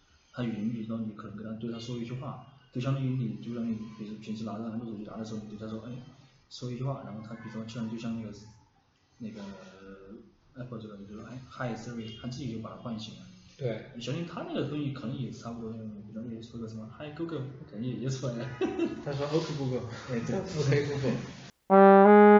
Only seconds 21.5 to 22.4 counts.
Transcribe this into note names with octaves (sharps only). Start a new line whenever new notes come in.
G3
G#3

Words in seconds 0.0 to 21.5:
它语音，比如说你可能跟它对它说一句话，就相当于你就让你比如平时拿着安卓手机拿的时候，你对它说，哎，说一句话，然后它比如说像就像那个那个 Apple 这个，你就说哎 Hi Siri，它自己就把它唤醒了。对，相信它那个东西可能也差不多，比 如说你说个什么 Hi Google，可能也就出来了。他说 OK Google，哎对 OK Google，